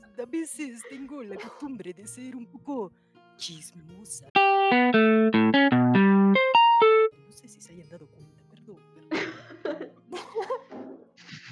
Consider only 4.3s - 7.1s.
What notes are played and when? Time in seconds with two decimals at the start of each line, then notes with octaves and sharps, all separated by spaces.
4.36 G4
4.72 B3
4.94 A3
5.34 A2
5.54 C#4
5.72 B2
5.95 G3
6.35 C5
6.55 A#5
6.82 A4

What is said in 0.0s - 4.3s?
A veces tengo la costumbre de ser un poco chismosa.